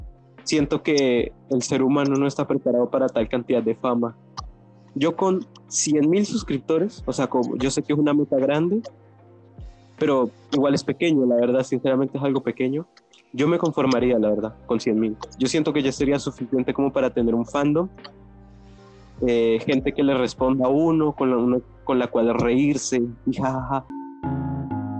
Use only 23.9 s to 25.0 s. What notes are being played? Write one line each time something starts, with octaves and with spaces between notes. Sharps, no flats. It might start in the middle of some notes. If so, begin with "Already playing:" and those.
Already playing: C#4
E2 C#3 C4
G#2 C4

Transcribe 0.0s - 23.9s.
Siento que el ser humano no está preparado para tal cantidad de fama. Yo con 100 mil suscriptores, o sea, como, yo sé que es una meta grande, pero igual es pequeño, la verdad, sinceramente es algo pequeño. Yo me conformaría, la verdad, con 100 mil. Yo siento que ya sería suficiente como para tener un fandom eh, gente que le responda a uno, con la, con la cual reírse, y